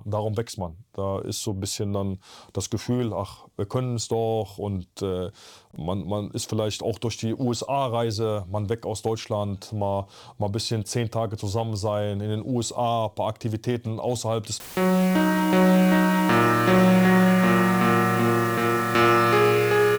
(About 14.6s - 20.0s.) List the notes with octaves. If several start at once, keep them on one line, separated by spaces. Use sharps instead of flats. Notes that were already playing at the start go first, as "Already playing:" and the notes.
F#3
D#4
F#3
D#4
A#2
F#3
F#3
A#2
A#2
A#2
A#2
A#2
G#4
G#4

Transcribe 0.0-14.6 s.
Darum wächst man. Da ist so ein bisschen dann das Gefühl, ach, wir können es doch. Und äh, man, man ist vielleicht auch durch die USA-Reise, man weg aus Deutschland, mal, mal ein bisschen zehn Tage zusammen sein, in den USA, ein paar Aktivitäten außerhalb des